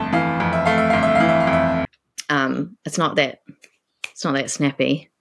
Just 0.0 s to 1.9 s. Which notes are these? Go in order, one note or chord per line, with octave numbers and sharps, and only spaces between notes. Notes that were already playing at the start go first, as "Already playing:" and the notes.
Already playing: G1 F2 A3 A5
E3 F5
F2
E5
A3 F5
E5
G1 F5
E5
F5
E3
E5
F5
F2
E5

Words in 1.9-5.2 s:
um, it's not that it's not that snappy.